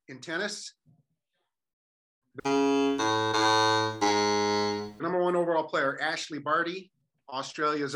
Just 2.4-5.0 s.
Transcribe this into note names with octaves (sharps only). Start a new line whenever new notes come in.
C#3
A2
A2
G#2